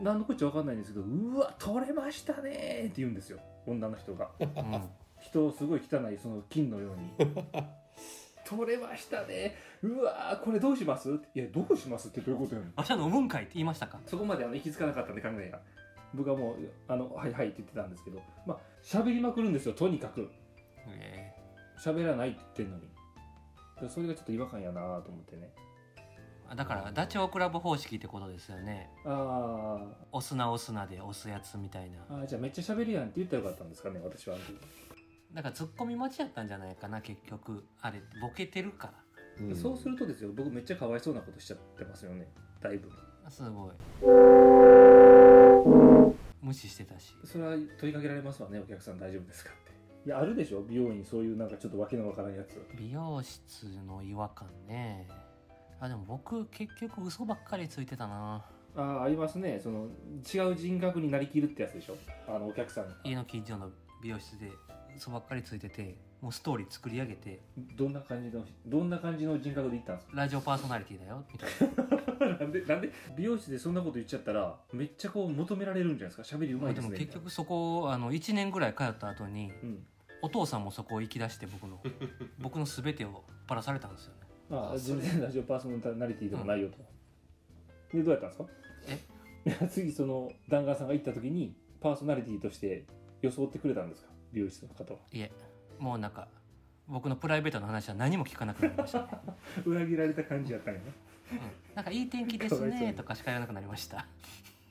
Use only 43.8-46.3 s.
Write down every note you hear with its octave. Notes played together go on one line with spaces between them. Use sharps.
C4 G4 B4
D#3 G#3 A3 B3 C4